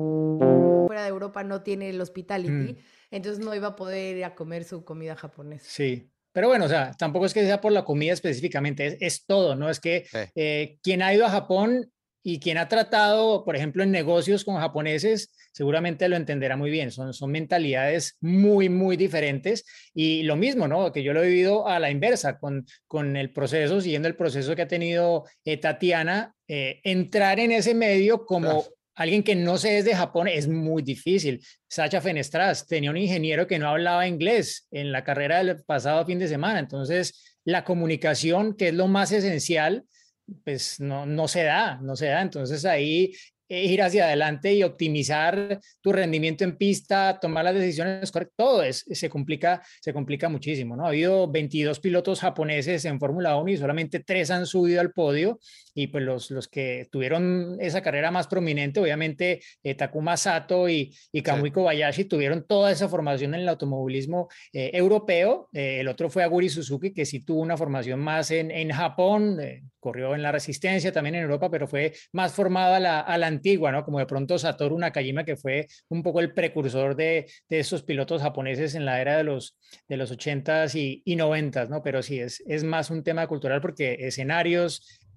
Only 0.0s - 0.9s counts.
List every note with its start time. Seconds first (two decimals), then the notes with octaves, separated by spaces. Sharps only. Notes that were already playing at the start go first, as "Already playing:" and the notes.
Already playing: D#3
0.41 C3 F3